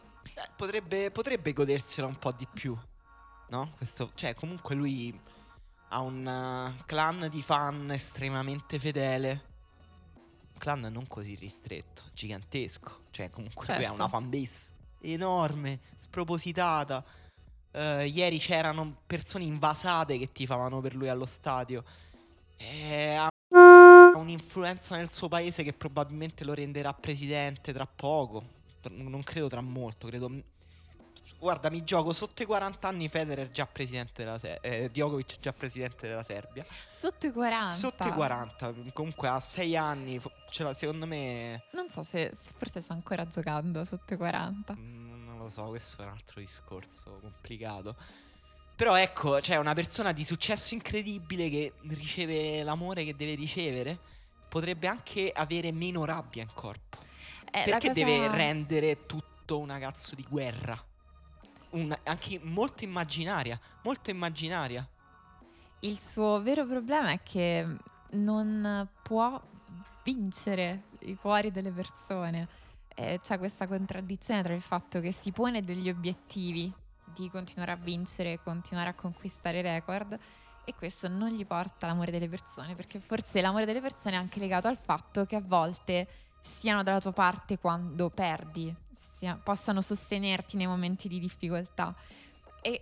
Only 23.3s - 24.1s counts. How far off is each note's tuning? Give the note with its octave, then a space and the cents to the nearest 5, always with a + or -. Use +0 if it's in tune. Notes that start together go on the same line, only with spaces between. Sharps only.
F4 +30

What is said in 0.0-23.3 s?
Eh, potrebbe, potrebbe godersela un po' di più, no? Questo, cioè, comunque lui ha un uh, clan di fan estremamente fedele. Un clan non così ristretto, gigantesco. Cioè, comunque lui ha Certo. una fanbase enorme, spropositata. Eh, ieri c'erano persone invasate che tifavano per lui allo stadio. E ha